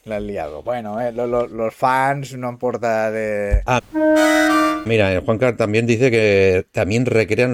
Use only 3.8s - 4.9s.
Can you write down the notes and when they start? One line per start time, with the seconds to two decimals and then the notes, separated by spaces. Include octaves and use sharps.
3.94 D#4
4.16 E4 D#5 F#5
4.49 E3 F5 D6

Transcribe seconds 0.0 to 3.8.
La han liado. Bueno, eh, lo- lo- los fans no importa de... Ah,